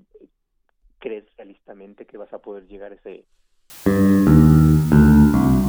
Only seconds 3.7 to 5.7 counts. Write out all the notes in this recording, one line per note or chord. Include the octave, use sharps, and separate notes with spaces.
G2
D#2
D2
C2